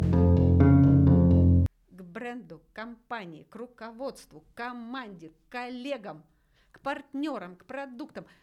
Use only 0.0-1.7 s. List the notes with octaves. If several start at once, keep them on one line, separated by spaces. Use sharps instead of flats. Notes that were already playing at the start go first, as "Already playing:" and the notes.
Already playing: F1
F2
F1
C#3
F1
F2
F1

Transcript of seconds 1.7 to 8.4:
к бренду, компании, к руководству, к команде, к коллегам, к партнерам, к продуктам.